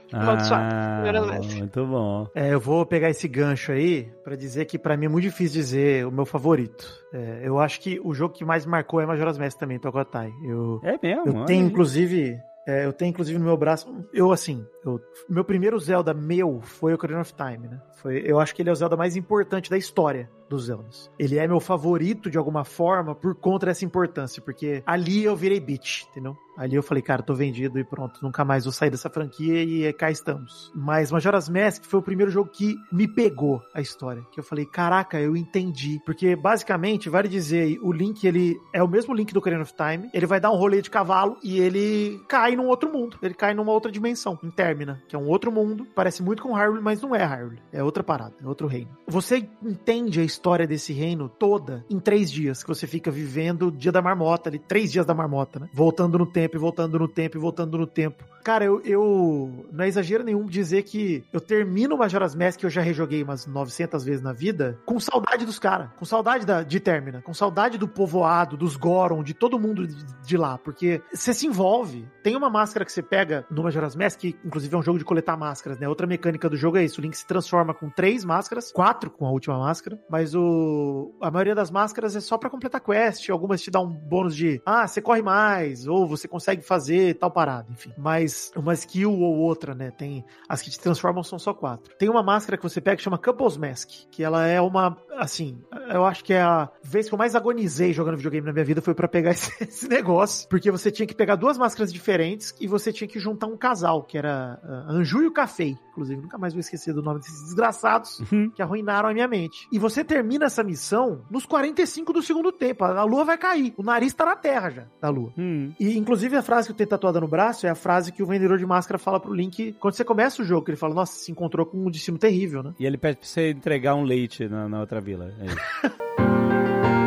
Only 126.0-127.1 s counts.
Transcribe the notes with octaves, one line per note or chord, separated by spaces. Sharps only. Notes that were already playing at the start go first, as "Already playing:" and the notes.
Already playing: A#4 D5
A#2 G3 C4
G4 C5
G4
A#2 A#3 G4